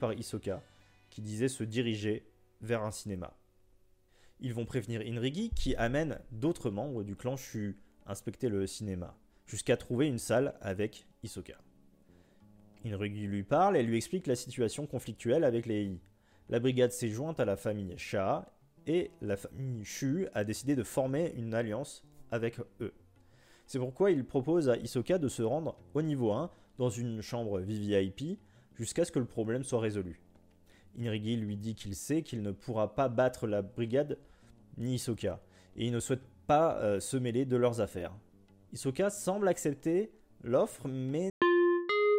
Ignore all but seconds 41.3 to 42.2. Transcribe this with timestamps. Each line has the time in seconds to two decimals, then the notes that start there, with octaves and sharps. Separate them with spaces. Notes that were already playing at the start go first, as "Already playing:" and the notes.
41.42 F4
41.89 G#4